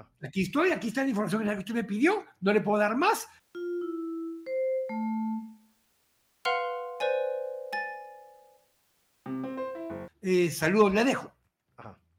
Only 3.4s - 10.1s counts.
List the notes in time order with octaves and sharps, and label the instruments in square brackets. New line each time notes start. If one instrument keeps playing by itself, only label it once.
[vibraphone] F4
E4
C5
A3
[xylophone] B4 F5 F#5 C6 F6 F7
B4 C5 D5 G#5
G#5 A6
[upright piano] C3
C4
C5
E4
F#1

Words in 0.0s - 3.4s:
Aquí estoy, aquí está la información que usted me pidió, no le puedo dar más,